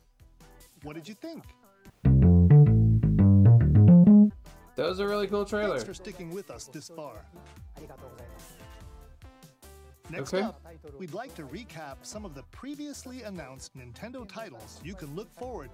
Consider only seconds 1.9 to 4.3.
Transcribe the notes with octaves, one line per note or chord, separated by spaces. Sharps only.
C2
F2
D3
A1
G#1
G2
A#2
D1
G#2
F3
G#3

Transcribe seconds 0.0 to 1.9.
What did you think?